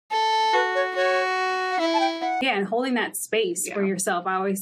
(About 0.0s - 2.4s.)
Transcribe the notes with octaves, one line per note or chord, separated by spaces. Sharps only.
A4
F#4 B4
C#5
F#4 C#5
F#5
E4 E5
A5
G5
F#5